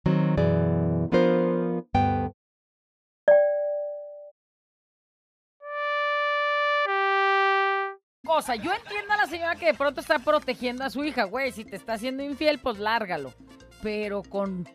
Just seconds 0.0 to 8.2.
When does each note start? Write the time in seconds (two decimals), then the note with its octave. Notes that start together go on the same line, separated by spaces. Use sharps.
0.06 D#3 F#3 C4
0.37 F#2 B2 E3 G#4 D5
1.12 F3 B3 D4 F4 A#4 C5
1.94 D2 G2 B3 G5
3.28 D5 G5
5.63 D5
6.87 G4